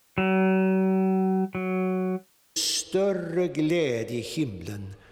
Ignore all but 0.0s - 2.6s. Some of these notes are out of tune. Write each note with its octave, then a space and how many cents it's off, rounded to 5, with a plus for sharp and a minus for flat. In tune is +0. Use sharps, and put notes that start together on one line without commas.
F#3 +40
F#3 +5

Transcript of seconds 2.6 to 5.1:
större glädje i himlen